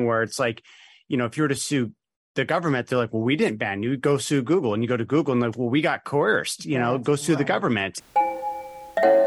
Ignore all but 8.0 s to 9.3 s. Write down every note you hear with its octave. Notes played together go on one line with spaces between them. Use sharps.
E4 C5 G#5
E5
C#4 E4 A4 C#5 F#5